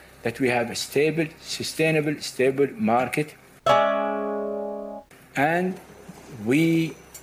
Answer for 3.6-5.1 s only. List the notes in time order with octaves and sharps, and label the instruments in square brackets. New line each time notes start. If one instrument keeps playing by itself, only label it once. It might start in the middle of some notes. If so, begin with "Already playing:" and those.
[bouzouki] G#3 C#4 D5 E5